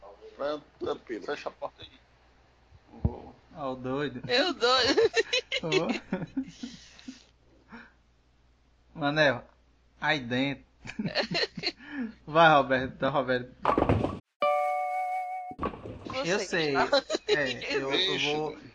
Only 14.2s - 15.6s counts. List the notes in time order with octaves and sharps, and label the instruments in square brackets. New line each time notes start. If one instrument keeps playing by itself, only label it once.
[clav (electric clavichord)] D5 [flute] F#5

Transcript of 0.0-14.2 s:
Fecha a porta aí. Ó, o doido. Eu dou. Manel, aí dentro. Vai, Roberto, tá, Roberto.